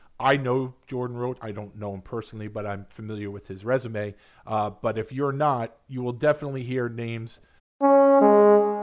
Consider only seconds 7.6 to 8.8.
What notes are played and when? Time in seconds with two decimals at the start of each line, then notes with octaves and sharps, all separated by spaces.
7.82 C#4
8.21 G#3